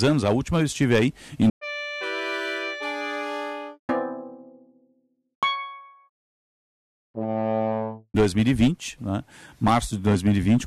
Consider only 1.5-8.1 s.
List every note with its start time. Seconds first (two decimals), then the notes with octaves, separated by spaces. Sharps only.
1.63 D5
2.01 E4 G4 B4
2.81 D4 G#4
3.89 B3 C4 E4 D5 G#5
5.43 C#6
7.16 A2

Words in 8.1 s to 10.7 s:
2020, né? março de 2020,